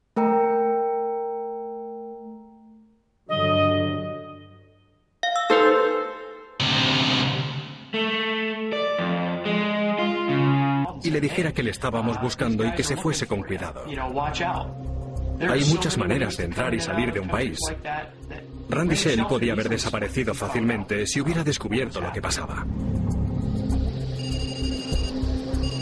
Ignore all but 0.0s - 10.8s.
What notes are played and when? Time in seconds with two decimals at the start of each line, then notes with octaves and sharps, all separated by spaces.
0.16 A3 A#4 G5 A#5
3.29 G2 D3 F#3 D#5
5.23 F5
5.36 E6
5.50 D#4 A4 B4 C5
6.60 D2 C3
7.94 A3
8.73 D5
8.98 F2
9.45 G#3
9.99 F4
10.29 C#3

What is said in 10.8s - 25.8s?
y le dijera que le estábamos buscando y que se fuese con cuidado. Hay muchas maneras de entrar y salir de un país. Randy Shell podía haber desaparecido fácilmente si hubiera descubierto lo que pasaba.